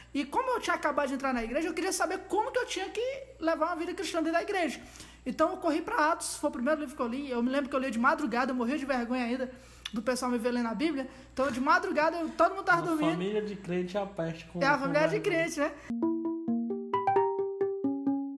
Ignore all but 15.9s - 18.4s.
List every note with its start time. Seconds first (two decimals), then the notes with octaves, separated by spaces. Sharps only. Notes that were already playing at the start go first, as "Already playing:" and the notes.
Already playing: A#3
16.03 E4
16.25 E4
16.48 A#3
16.70 G4
16.93 G4 B5
17.07 G5
17.16 G4 A#5
17.39 G4
17.61 G4
17.84 C#4
18.07 C#4